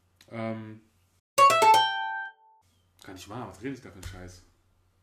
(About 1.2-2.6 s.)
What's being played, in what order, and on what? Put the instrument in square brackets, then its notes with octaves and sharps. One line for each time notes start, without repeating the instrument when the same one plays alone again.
[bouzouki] C#5
E5
A4
G5